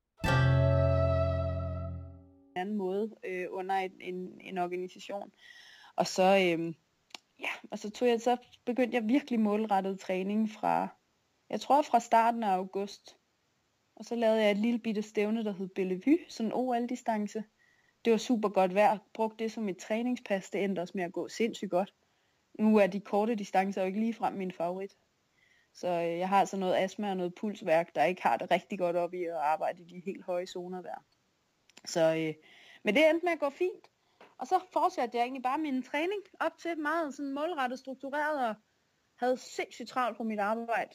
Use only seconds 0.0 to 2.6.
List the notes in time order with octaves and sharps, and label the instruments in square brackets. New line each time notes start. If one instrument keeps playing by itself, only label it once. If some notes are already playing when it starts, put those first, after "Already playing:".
[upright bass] F2 C3 [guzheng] C#4 G4 A5 [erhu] E5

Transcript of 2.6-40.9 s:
anden måde øh, under en, en, en organisation. Og så, øh, ja, og så tog jeg, så begyndte jeg virkelig målrettet træning fra, jeg tror fra starten af august. Og så lavede jeg et lille bitte stævne, der hed Bellevue, sådan en OL-distance. Det var super godt vejr. Brugte det som et træningspas. Det endte også med at gå sindssygt godt. Nu er de korte distancer jo ikke ligefrem min favorit. Så øh, jeg har altså noget astma og noget pulsværk, der ikke har det rigtig godt op i at arbejde i de helt høje zoner der. Så, øh, men det endte med at gå fint. Og så fortsatte jeg egentlig bare min træning op til meget sådan målrettet struktureret og havde sindssygt travlt på mit arbejde.